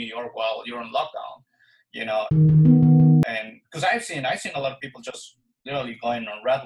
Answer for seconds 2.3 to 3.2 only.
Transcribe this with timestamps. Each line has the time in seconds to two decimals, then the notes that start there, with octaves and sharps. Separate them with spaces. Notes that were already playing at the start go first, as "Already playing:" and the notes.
2.31 D#3
2.49 D#3
2.65 B3
2.83 D#3
3.00 D#3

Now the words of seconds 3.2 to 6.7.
And because I've seen I've seen a lot of people just literally going on red